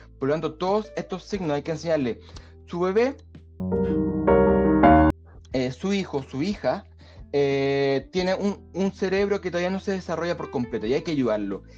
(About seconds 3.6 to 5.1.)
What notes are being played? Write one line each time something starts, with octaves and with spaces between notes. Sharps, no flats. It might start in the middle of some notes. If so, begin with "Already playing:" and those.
Already playing: F#2
C2 A#4
D#3
D#3
C2 A#4 C#5
C2
D#3
D#2 C#5 F5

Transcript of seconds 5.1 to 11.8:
eh, su hijo, su hija, eh, tiene un, cerebro que todavía no se desarrolla por completo y hay que ayudarlo.